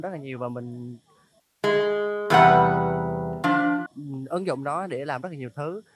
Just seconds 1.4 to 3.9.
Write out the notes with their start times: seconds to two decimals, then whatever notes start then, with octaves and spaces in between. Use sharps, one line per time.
1.64 G#3
2.30 E2 C3 G3 B4 F#5
3.44 F3 D4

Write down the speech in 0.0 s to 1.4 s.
rất là nhiều và mình